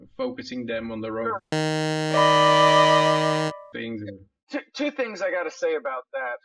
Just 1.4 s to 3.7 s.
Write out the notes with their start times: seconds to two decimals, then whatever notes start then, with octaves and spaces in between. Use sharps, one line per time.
1.52 D#3
2.11 D5 D#5 B5